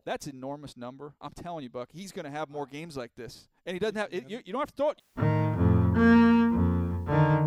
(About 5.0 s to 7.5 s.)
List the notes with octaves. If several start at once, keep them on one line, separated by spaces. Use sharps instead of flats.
A2 D#3
F2 A2
A#3
F2
D3 D#3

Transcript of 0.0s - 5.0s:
That's enormous number. I'm telling you, Buck. He's going to have more games like this, and he doesn't have. It, you, you, don't have to throw it.